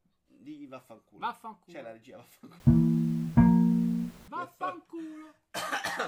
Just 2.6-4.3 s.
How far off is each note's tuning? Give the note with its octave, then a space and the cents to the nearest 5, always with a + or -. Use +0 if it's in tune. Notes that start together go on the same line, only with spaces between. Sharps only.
E3 +0 A#3 +0
F3 +15 A#3 +0